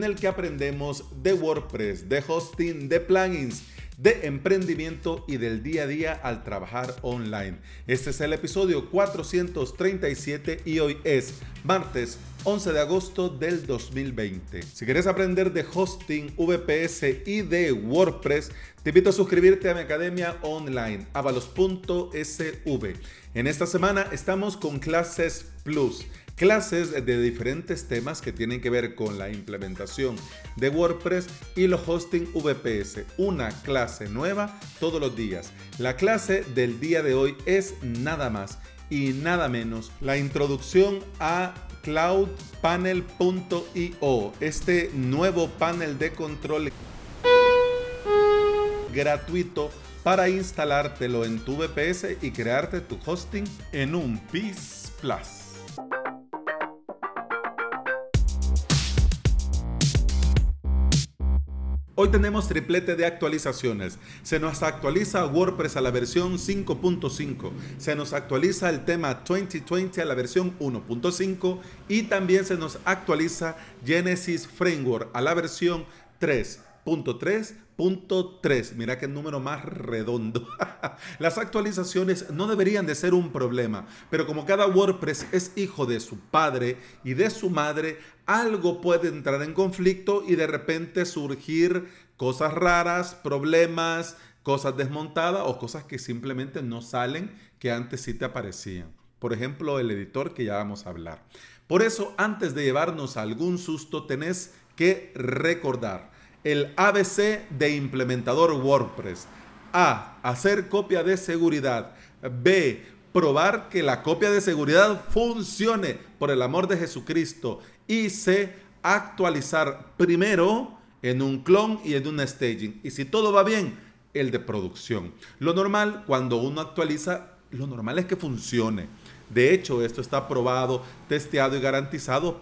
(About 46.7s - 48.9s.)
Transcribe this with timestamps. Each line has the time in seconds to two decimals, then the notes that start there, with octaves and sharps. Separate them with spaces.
47.24 B4
48.06 G#4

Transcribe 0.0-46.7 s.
el que aprendemos de WordPress, de hosting, de plugins, de emprendimiento y del día a día al trabajar online. Este es el episodio 437 y hoy es martes 11 de agosto del 2020. Si quieres aprender de hosting, VPS y de WordPress, te invito a suscribirte a mi academia online, avalos.sv. En esta semana estamos con Clases Plus, clases de diferentes temas que tienen que ver con la implementación de WordPress y los hosting VPS. Una clase nueva todos los días. La clase del día de hoy es nada más y nada menos la introducción a cloudpanel.io, este nuevo panel de control